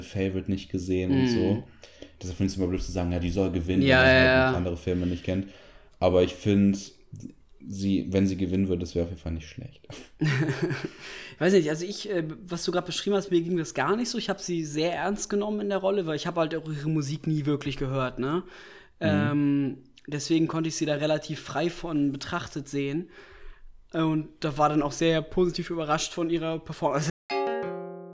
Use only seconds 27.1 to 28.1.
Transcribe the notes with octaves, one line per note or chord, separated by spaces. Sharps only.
C#4 G4 C#5 F5 G#5
A#3
F3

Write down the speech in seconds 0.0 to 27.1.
The Favorite nicht gesehen und so. Deshalb finde ich es immer blöd zu sagen, ja, die soll gewinnen, Mm. Ja, man ja, halt ja. andere Filme nicht kennt. Aber ich finde, sie, wenn sie gewinnen würde, das wäre auf jeden Fall nicht schlecht. Ich weiß nicht, also ich, äh, was du gerade beschrieben hast, mir ging das gar nicht so. Ich habe sie sehr ernst genommen in der Rolle, weil ich habe halt auch ihre Musik nie wirklich gehört, ne? Ähm, deswegen konnte ich sie da relativ frei von betrachtet sehen. Und da war dann auch sehr positiv überrascht von ihrer Performance.